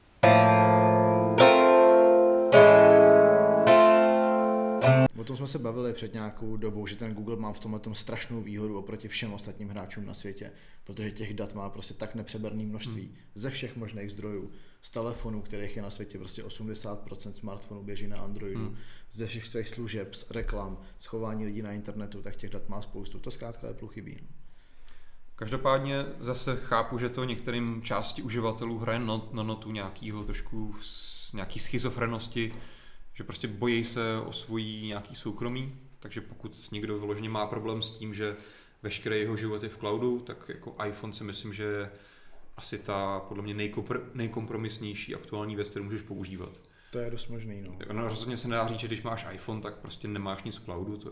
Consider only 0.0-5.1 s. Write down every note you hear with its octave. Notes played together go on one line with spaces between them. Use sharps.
A2 F3 A#3
A3 C4 F4 A#4
A2 E3 G#3 C#4
A3 C4 F4
C3 E3 A3 C4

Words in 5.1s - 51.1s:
O tom jsme se bavili před nějakou dobou, že ten Google má v tomhle tom strašnou výhodu oproti všem ostatním hráčům na světě, protože těch dat má prostě tak nepřeberné množství hmm. ze všech možných zdrojů, z telefonů, kterých je na světě prostě 80% smartfonů běží na Androidu, hmm. ze všech svých služeb, reklam, schování lidí na internetu, tak těch dat má spoustu. To zkrátka je chybí. No. Každopádně zase chápu, že to některým části uživatelů hraje na, na notu nějakýho trošku nějaký schizofrenosti, že prostě bojí se o svojí nějaký soukromí, takže pokud někdo vyloženě má problém s tím, že veškeré jeho život je v cloudu, tak jako iPhone si myslím, že je asi ta podle mě nejkompromisnější aktuální věc, kterou můžeš používat. To je dost možný, no. no. rozhodně se nedá říct, že když máš iPhone, tak prostě nemáš nic v cloudu, to